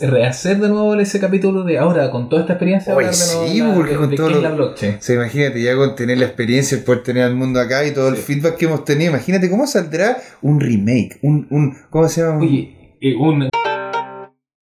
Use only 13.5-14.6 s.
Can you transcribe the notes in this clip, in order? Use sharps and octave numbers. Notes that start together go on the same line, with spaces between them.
A#4
C3 G3 A4
A#4